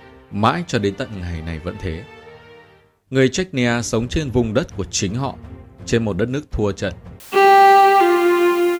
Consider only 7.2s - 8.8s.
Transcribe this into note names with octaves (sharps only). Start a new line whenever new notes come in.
G4
F4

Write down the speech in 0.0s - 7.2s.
mãi cho đến tận ngày này vẫn thế. Người Chechnya sống trên vùng đất của chính họ, trên một đất nước thua trận,